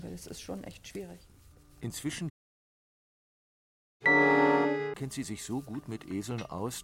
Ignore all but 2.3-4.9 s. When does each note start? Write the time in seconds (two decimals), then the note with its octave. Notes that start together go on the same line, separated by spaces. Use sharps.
4.06 D3 F#3 A#3 C#4 D4 G#4 A#4 B6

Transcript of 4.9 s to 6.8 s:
kennt sie sich so gut mit Eseln aus,